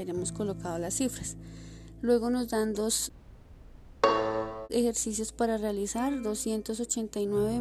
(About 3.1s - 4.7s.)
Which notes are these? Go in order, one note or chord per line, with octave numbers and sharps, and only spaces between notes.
A2 C#5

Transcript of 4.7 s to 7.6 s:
ejercicios para realizar, 289